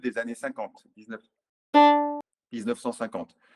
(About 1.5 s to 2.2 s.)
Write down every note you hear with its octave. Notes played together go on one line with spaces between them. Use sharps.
D4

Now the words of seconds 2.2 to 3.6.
1950.